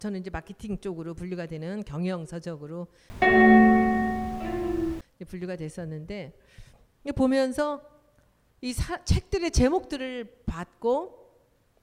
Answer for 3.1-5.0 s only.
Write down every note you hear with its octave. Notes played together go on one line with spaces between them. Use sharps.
G3 A3 C4 F#4
E4 F4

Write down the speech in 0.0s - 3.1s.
저는 이제 마케팅 쪽으로 분류가 되는 경영 서적으로